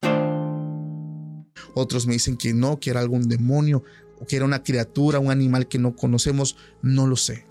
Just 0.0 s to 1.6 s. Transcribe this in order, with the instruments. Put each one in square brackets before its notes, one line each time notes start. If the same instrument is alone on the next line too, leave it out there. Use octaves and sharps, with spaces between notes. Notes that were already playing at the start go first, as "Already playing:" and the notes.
[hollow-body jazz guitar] D#3 A3 D4 F4 C5 D5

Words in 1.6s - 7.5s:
Otros me dicen que no, que era algún demonio que era una criatura, un animal que no conocemos, no lo sé.